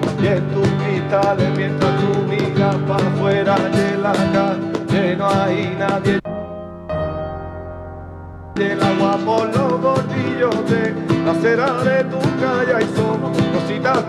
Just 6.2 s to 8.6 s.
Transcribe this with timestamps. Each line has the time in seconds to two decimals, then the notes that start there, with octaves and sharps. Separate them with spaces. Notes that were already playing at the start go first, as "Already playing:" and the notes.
6.25 F2 F3 G#3 D#5
6.89 F1 D#2 D#3 D#5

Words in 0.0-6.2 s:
y en tus cristales mientras tú miras para afuera de la calle no hay nadie